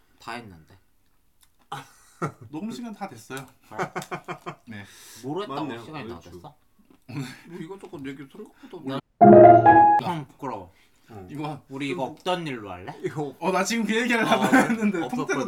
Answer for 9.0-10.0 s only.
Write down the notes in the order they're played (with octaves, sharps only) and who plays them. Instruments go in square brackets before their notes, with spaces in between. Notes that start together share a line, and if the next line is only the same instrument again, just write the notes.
[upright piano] A#2 G#3 F5
D#5
F5
G#5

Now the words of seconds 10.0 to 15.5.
너무 부끄러워. 어. 이거 우리 이거 없던 일로 할래? 이거 어 나 지금 그 얘기하려고 어, 했는데 통째로 없었거든.